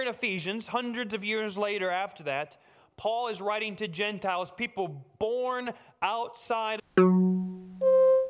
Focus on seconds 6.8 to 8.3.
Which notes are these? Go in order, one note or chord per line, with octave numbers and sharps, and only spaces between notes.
F#3
C5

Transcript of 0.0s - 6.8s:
in Ephesians, hundreds of years later after that, Paul is writing to Gentiles, people born outside